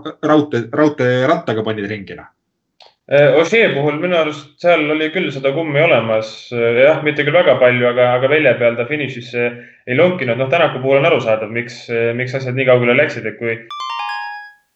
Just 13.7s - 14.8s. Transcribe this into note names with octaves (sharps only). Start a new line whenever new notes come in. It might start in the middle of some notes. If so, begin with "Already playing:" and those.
D6
C6
A#5
G#5
G#6